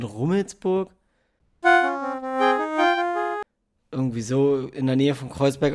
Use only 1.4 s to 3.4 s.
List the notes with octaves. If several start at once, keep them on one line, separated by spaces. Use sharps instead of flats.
F4 F#5
C#4
C4
C4
G#4 G5
D#4
F4 G5
F4
G#4